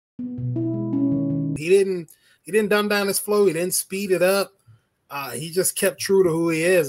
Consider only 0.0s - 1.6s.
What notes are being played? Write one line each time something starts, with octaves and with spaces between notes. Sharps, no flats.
B3
B2
E4
G#3
C#4
D#3
D#3